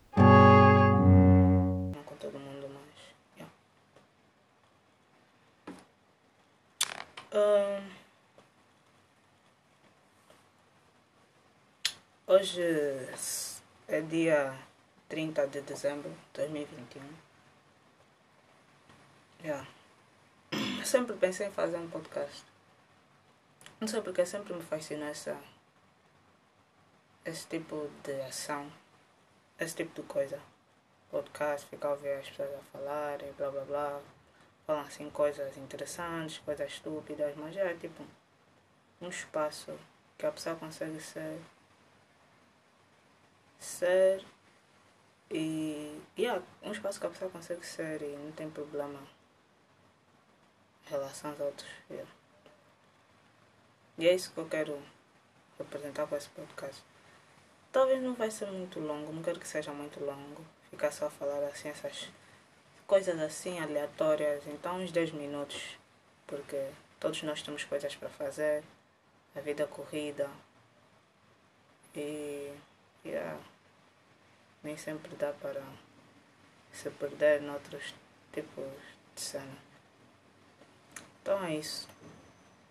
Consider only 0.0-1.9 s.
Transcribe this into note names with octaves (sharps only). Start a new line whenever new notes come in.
G2 B2 G#4 C#5
F#2